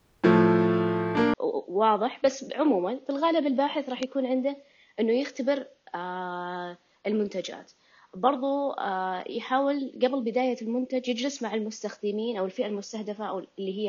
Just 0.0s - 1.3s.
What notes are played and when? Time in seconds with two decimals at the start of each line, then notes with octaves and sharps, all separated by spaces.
0.24 A2 F3 A3
1.15 A#3 D4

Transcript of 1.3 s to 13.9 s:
واضح. بس عموما في الغالب الباحث راح يكون عنده إنه يختبر آه، المنتجات. برضو آه، يحاول قبل بداية المنتج يجلس مع المستخدمين أو الفئة المستهدفة أو اللي هي